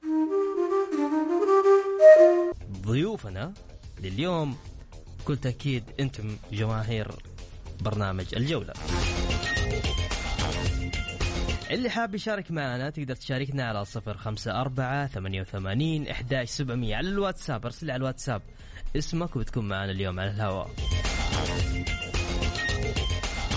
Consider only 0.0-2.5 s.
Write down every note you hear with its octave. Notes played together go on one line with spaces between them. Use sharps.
D#4
G4
F4
G4
D#4
D4
D#4
F4
G#4
G4
G4
D#5
F4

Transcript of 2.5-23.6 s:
ضيوفنا لليوم بكل تأكيد أنتم جماهير برنامج الجولة. اللي حاب يشارك معنا تقدر تشاركنا على صفر خمسة أربعة ثمانية وثمانين إحداش سبعمية على الواتساب أرسل على الواتساب اسمك وتكون معنا اليوم على الهواء.